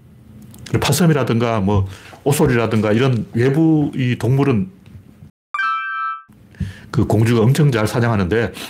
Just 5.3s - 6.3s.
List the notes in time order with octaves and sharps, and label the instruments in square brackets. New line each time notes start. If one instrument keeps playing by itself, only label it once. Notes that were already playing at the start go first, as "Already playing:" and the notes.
[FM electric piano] D6
G6
E6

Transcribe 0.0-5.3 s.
파섬이라든가 뭐 오솔이라든가 이런 외부 이 동물은